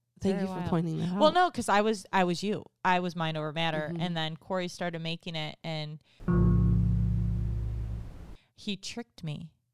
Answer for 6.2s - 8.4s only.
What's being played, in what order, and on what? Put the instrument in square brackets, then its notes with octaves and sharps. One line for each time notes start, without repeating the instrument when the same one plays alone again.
[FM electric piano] A#1 A2 C#3 F3